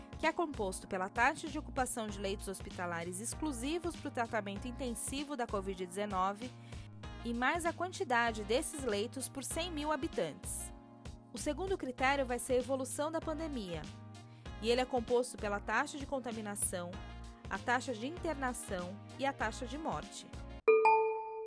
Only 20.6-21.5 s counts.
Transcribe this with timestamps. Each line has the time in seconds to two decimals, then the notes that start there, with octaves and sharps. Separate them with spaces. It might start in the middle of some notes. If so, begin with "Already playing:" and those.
20.68 A4
20.85 A5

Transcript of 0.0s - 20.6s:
que é composto pela taxa de ocupação de leitos hospitalares exclusivos para o tratamento intensivo da Covid-19 e mais a quantidade desses leitos por 100 mil habitantes. O segundo critério vai ser a evolução da pandemia, e ele é composto pela taxa de contaminação, a taxa de internação e a taxa de morte.